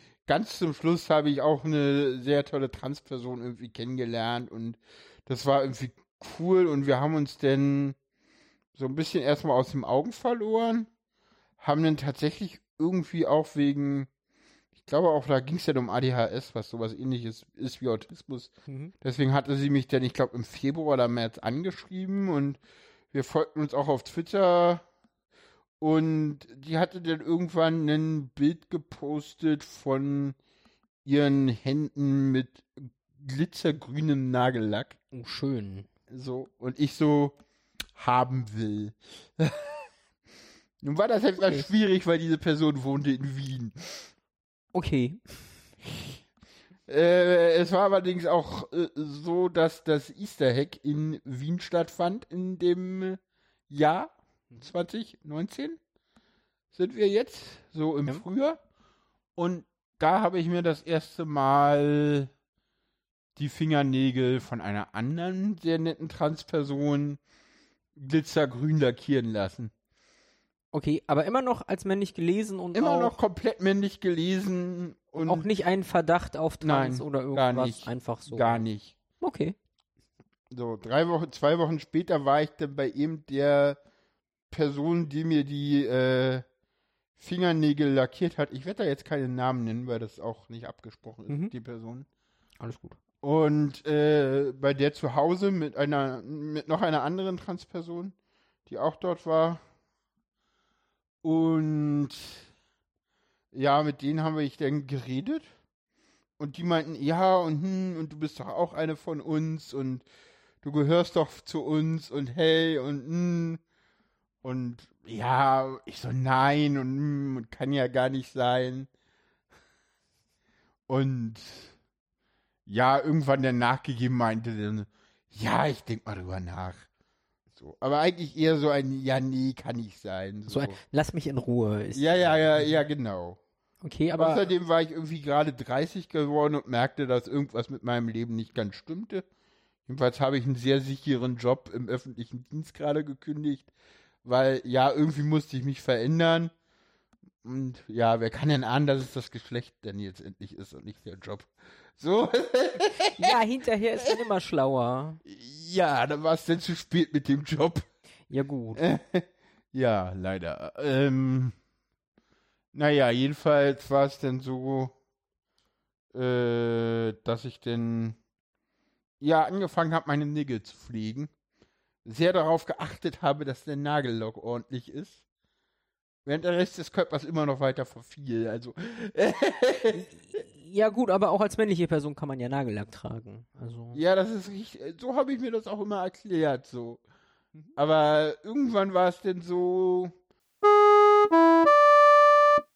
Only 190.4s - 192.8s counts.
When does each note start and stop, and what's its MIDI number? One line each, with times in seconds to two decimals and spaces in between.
190.63 191.24 68
191.32 191.63 64
191.66 192.57 74